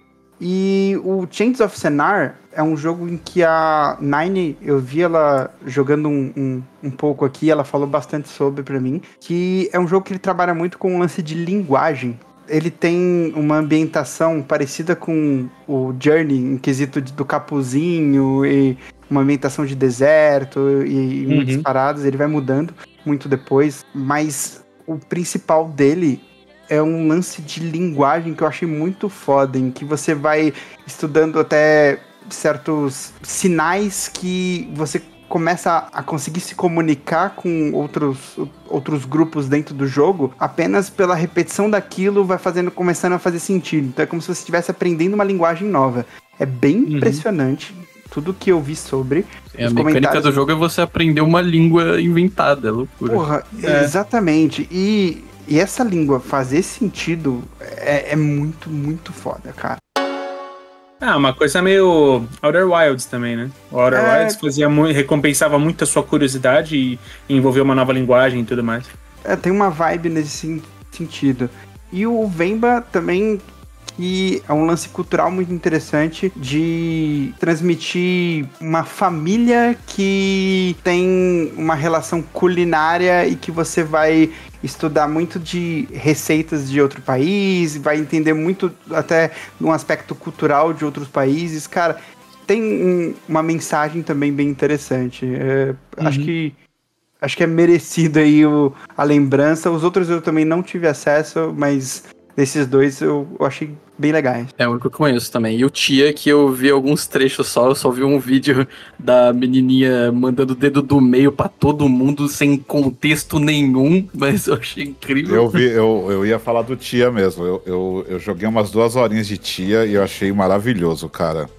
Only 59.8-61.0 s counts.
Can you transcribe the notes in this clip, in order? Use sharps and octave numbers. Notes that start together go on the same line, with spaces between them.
C#4 F#4